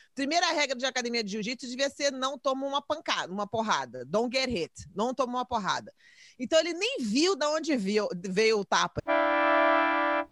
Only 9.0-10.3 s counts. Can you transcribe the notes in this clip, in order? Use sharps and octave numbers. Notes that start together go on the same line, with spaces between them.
D4 E4 D5 E5 F5 G5